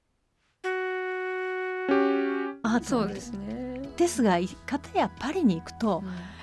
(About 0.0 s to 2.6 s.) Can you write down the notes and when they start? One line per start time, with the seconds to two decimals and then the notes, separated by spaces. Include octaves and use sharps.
0.64 F#4
1.89 C#4 G4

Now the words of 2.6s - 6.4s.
アートを見る。そうですねですが片やパリに行くと、